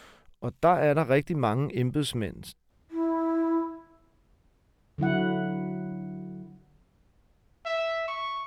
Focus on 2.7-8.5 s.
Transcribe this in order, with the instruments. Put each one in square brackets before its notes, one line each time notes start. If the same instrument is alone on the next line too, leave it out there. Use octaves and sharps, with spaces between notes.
[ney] E4
[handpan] D3 F#3 E4 F#5
[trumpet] E5
C#6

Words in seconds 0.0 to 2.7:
Og der er der rigtig mange embedsmænd,